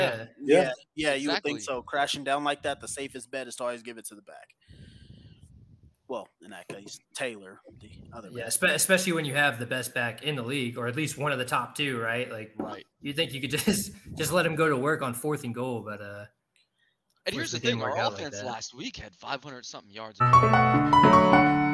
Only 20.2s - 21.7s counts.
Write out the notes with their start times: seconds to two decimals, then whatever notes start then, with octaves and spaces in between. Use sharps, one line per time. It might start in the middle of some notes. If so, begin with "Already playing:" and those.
Already playing: B2 E6
20.33 C#6
20.43 A3
20.53 F#5
20.74 D3
20.93 B5
21.03 F#3 A3
21.13 C#6
21.33 D3 F#5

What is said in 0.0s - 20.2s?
yeah. yeah, Yeah. yeah, you would think so. Crashing down like that, the safest bet is to always give it to the back. Well, in that case, Taylor, the other Yeah, back. espe- especially when you have the best back in the league, or at least one of the top two, right? Like, Right. you think you could just just let him go to work on fourth and goal, but uh, And here's the thing: our work out like offense last week had 500 something yards